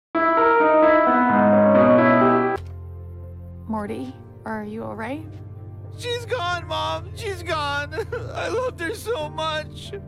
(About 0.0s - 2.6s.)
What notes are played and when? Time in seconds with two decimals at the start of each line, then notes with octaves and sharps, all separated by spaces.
0.15 E4
0.37 A#4
0.60 D#4
0.82 E4
1.07 B3
1.29 G#2
1.52 C#4
1.75 B2
1.98 E4
2.21 G4